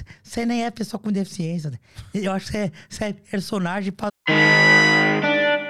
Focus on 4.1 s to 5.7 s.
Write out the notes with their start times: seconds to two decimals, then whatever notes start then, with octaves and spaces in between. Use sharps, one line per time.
4.28 D#3 G#3 B5
5.24 D4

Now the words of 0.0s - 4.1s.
você nem é pessoa com deficiência. Eu acho que você é personagem pra